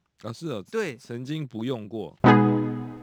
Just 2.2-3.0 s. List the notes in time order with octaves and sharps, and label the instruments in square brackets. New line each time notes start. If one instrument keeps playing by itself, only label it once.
[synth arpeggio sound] B2 G#3 B3 D#4 G#4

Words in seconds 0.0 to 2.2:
啊，是哦，对，曾经不用过。